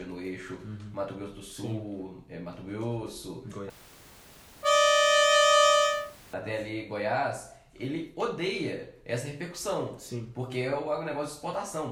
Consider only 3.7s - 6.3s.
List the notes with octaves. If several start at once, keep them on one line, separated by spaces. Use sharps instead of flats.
D5 D#5